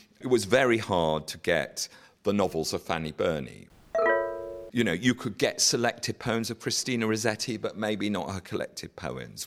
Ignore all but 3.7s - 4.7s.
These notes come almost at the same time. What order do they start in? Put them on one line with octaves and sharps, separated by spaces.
E5 A#4 A4 F4 C#5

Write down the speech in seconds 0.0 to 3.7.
it was very hard to get the novels of Fanny Burney.